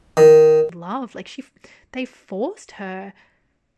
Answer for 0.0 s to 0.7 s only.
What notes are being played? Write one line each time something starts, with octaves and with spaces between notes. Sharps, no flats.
D#3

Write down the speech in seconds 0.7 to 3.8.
loved. Like she, they forced her